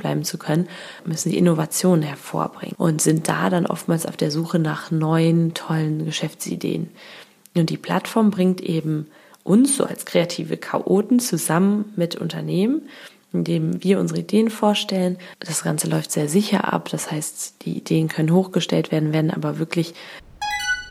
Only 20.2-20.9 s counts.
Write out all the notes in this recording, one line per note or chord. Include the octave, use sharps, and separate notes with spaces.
G#5
B6
F#6